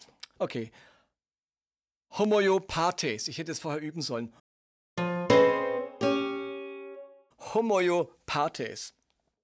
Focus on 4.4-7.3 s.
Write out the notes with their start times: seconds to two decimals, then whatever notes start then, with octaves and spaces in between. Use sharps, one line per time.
4.97 F3
5.30 C4 C#4 G#4 B4 C5 D#5
6.01 C#4 G4